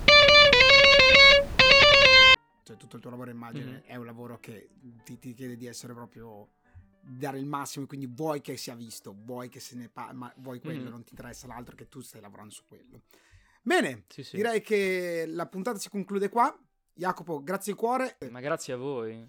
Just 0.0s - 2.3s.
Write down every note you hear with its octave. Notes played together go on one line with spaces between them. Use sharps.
D5
D5
B4
C5
C#5
C#5
C5
C#5
C5
C#5
D5
C#5
C5